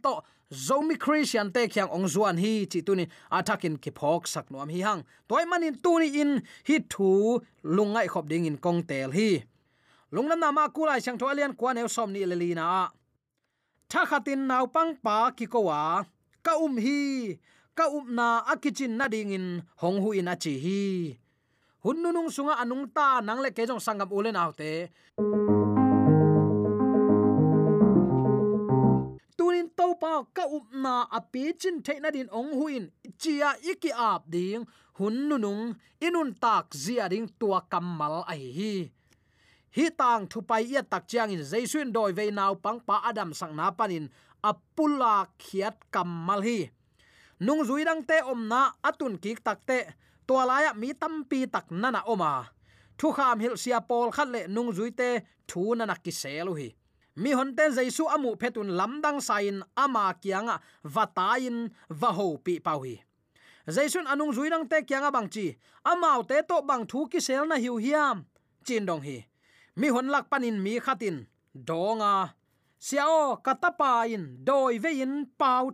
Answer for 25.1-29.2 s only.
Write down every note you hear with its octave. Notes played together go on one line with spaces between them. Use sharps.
G#3
G#3
G#2
G#3
C4
G#2
D#3
G#3
G#2
G#3
G#3
C4
G#3
G#2
C4
D#3
G#3
G#3
C2
F3
C3
G#3
G#3
G#3
C3
C2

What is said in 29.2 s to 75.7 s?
tunin to pa ka um na api chin theina din ong huin chia iki ap ding. Hunnunung inun tak zia ding tua kamal ai hi hi tang thu pai ya tak chiang in jaisun doi ve naw pang pa adam sang na panin apula khiat kamal hi. Nung zui dang te om na atun kik tak te to laya mi tampi tak nana oma. Thu kham hil sia pol khat le nung zui te thu na ki selu hi. Mi hon te jaisu amu phetun lamdang sain ama kianga vatain va ho pi pau hi. Jaisun anung zui dang te kianga bang chi, amau te to bang thu ki sel na hiu hiam, chin dong hi mi hon lak panin mi khatin. Donga siao katapa in. Doi vein pau